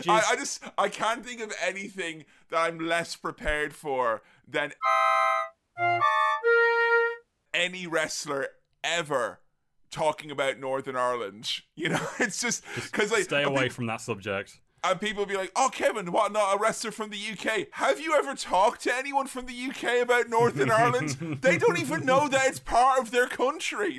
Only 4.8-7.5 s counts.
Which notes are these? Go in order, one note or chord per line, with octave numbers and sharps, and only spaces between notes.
E5 G5 C6 D#6 E6
A#2 F5
D#5 A5 C#6 D6
A#4